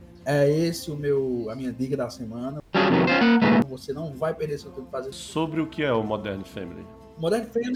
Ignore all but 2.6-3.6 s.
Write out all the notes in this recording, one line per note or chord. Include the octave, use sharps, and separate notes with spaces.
F#3 G3 C#4 D4 F4 G#4
F2 C3 D#3 F#3 B3
C#4 F4 C5
A#3 F#5
D#2 A#2 G#3 A3 D#4 B4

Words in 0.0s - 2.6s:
É esse o meu, a minha dica da semana.